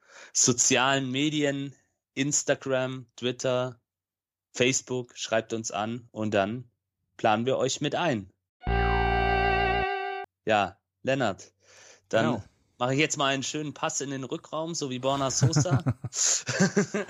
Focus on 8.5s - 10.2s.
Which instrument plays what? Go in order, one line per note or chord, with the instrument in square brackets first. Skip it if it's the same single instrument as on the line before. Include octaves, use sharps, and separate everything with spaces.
[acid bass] A#1 [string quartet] G4 F#5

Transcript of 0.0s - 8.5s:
sozialen Medien, Instagram, Twitter, Facebook, schreibt uns an und dann planen wir euch mit ein.